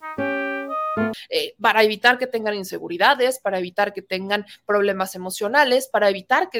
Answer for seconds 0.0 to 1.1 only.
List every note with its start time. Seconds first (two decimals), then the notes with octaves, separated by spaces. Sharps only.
0.02 D#4
0.18 C#4 G4
0.69 D#5
0.97 A3 B3 F4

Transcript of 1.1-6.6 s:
eh, para evitar que tengan inseguridades, para evitar que tengan problemas emocionales, para evitar que